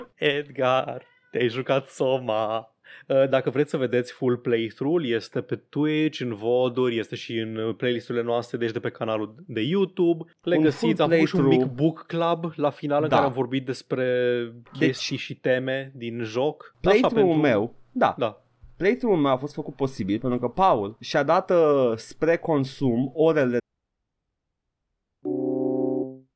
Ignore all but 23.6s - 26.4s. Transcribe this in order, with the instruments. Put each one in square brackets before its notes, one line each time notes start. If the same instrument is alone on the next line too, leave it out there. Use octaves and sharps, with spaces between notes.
[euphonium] C3 [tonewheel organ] D4 F#4